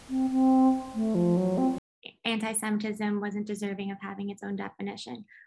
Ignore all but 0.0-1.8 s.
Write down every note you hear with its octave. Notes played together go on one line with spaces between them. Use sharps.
C4
C4
A3
F3
F#3
C4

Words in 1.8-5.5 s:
anti Semitism wasn't deserving of having its own definition.